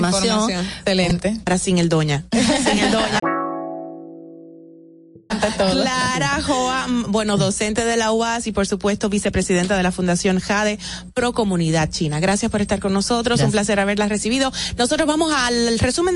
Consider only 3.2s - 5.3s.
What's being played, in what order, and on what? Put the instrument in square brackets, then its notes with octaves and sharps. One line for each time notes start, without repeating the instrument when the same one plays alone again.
[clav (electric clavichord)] E3 C#4 F#4 C#5 E5